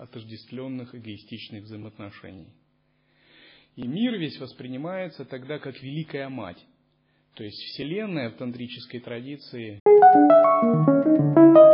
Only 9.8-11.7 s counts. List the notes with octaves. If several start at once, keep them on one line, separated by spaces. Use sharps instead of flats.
G#4
F#5
D4
E5
C#6
A#3
D#3
C#4
D#4
D3
E4
D#5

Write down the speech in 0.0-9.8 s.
отождествленных, эгоистичных взаимоотношений. И мир весь воспринимается тогда как Великая Мать. То есть Вселенная в тантрической традиции,